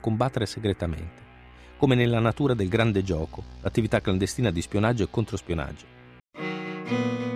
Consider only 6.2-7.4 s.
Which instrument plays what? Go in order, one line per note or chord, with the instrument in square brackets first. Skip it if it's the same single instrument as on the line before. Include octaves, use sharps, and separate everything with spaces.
[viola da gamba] D#3 F#3
A#2 B3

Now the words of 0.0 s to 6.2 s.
combattere segretamente, come nella natura del grande gioco, l'attività clandestina di spionaggio e controspionaggio.